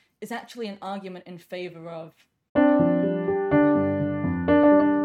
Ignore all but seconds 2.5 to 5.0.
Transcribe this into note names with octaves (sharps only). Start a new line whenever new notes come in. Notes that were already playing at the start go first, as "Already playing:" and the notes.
C4 D4
F3
G3
G4
D3 D4
G2
D3
F2
D4 A#4
D4
G3
D4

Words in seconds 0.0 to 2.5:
is actually an argument in favor of,